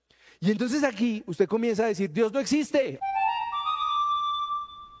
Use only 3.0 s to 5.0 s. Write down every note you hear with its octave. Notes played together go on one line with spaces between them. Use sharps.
G5
A5
A#5
D6
D#6
D6